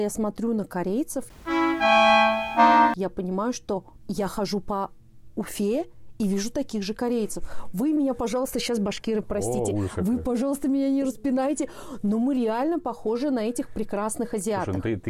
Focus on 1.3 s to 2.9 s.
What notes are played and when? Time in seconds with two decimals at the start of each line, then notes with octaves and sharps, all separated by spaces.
1.47 C#4 E4
1.80 A3 E5 G5 G#5
2.57 A#3 D4 D#4 C5